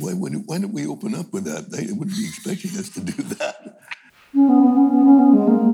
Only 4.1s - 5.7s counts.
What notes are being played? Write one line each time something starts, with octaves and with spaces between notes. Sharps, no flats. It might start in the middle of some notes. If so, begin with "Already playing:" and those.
C#4
B3
B3
C#4
B3
C#4
B3
G#3
A#3